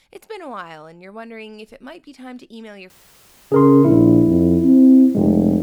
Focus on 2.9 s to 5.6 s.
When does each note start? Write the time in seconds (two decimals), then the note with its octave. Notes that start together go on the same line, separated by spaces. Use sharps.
3.52 C#3 G#4 A#4 C6
3.85 A#1 E4
4.26 F2
4.64 C4
5.15 F1 C3 G#3